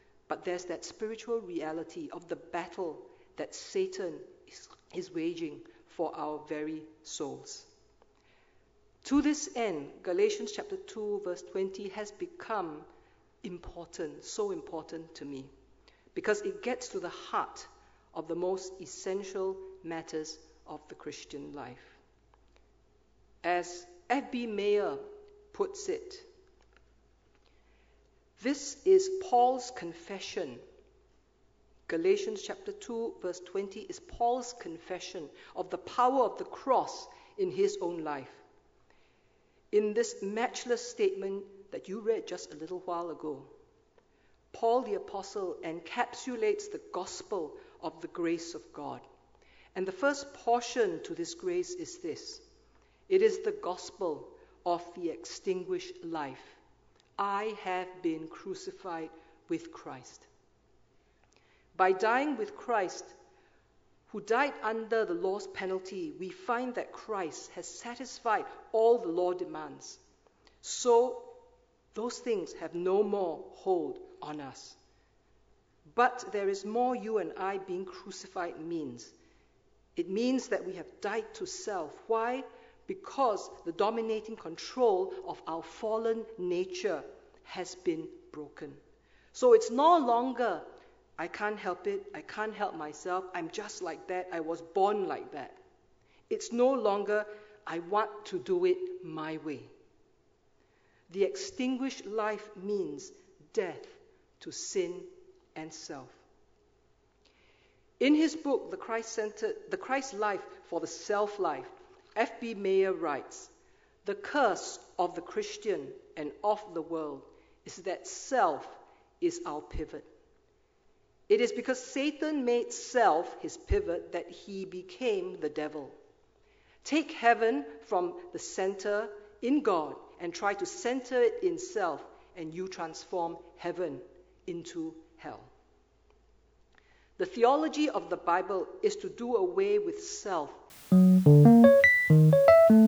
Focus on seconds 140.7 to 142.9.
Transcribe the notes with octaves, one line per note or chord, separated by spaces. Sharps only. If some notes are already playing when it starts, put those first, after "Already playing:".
F#3
D3
A#3
C#5
B6
D#3
C#5
E5
A3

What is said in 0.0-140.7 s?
but there's that spiritual reality of the battle that Satan is, is waging for our very souls. To this end, Galatians chapter 2, verse 20 has become important, so important to me, because it gets to the heart of the most essential matters of the Christian life. As F.B. Meyer puts it, this is Paul's confession. Galatians chapter 2, verse 20 is Paul's confession of the power of the cross in his own life. In this matchless statement that you read just a little while ago, Paul the Apostle encapsulates the gospel of the grace of God. And the first portion to this grace is this it is the gospel of the extinguished life. I have been crucified with Christ. By dying with Christ, who died under the law's penalty, we find that Christ has satisfied all the law demands. So those things have no more hold on us. But there is more you and I being crucified means. It means that we have died to self. Why? Because the dominating control of our fallen nature has been broken. So it's no longer I can't help it. I can't help myself. I'm just like that. I was born like that. It's no longer, I want to do it my way. The extinguished life means death to sin and self. In his book, The Christ Centered, The Christ Life for the Self Life, F.B. Meyer writes The curse of the Christian and of the world is that self is our pivot. It is because Satan made self his pivot that he became the devil. Take heaven from the center in God and try to center it in self, and you transform heaven into hell. The theology of the Bible is to do away with self